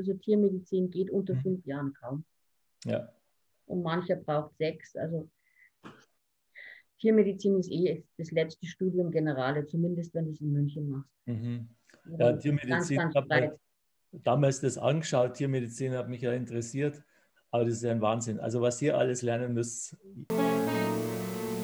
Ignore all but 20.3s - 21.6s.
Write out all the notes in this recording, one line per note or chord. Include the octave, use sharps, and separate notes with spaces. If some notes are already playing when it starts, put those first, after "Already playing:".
Already playing: C3 F3 A3
C#4
A#2 F#3 A3 D#4